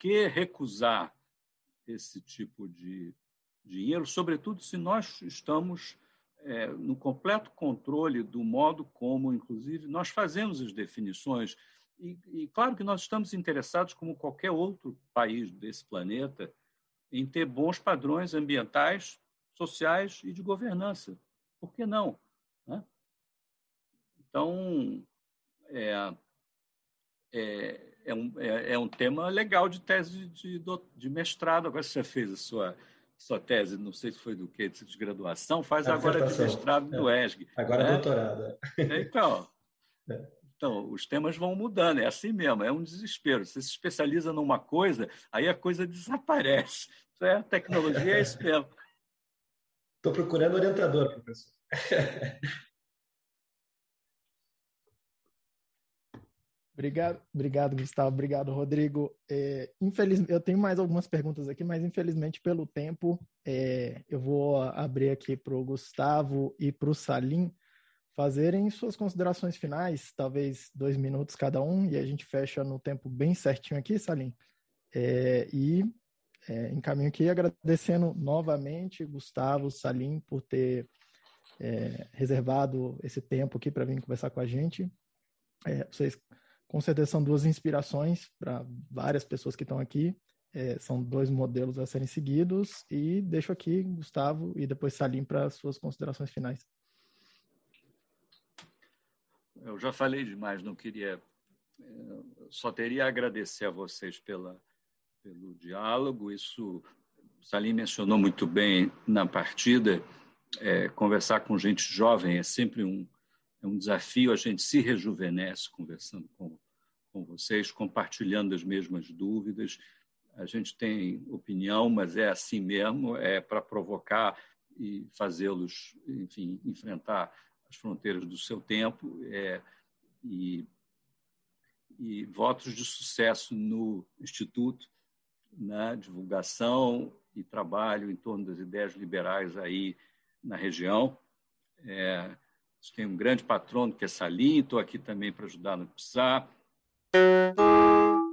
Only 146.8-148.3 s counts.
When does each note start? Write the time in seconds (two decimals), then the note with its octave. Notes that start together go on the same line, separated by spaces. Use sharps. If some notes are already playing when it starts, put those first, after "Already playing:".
147.14 F#3 F#4
147.58 G#3 E4 G#5 D6